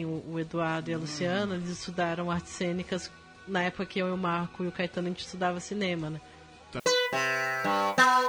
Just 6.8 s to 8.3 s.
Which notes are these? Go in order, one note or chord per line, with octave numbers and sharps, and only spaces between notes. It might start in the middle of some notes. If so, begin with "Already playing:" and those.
B4
C3
G2
B3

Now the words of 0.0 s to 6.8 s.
O, o Eduardo e a Luciana, eles estudaram artes cênicas na época que eu e o Marco e o Caetano a gente estudava cinema, né? Tá.